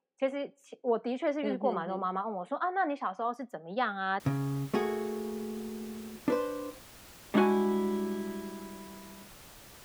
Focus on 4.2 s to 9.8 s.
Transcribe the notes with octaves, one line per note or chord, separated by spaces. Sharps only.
C#3
A3 A#3 F#4 G#4
D4 B4 C5
G3 G#3 D4 E4 F#4 G#5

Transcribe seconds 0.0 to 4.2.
其实我的确是遇过蛮多妈妈问我说啊，那你小时候是怎么样啊？